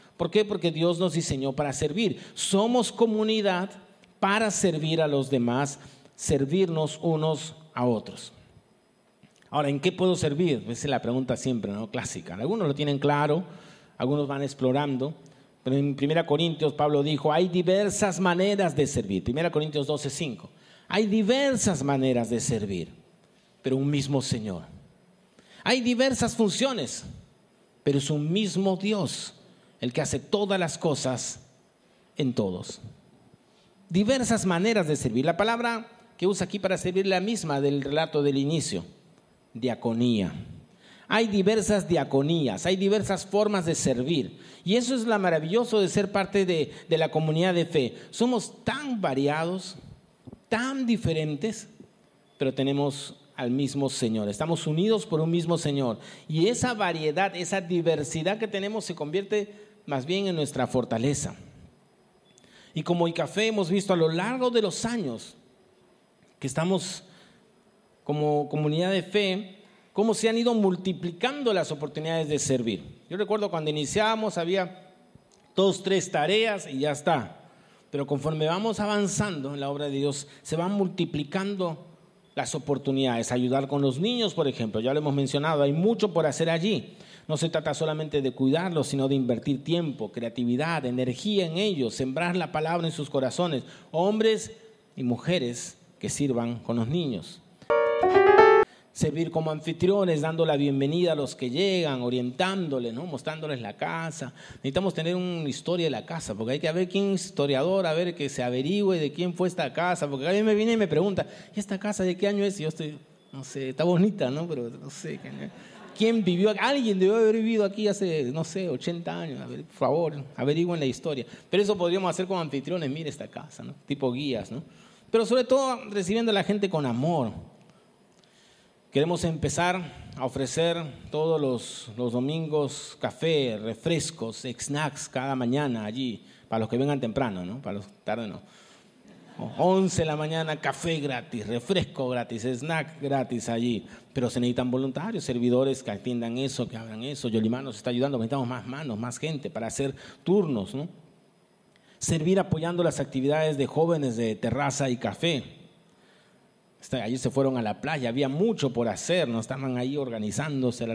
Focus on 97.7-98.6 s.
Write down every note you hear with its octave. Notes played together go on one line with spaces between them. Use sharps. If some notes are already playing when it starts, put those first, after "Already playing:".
Already playing: A#4 C#5 D5
F#4
G4
G#4
A4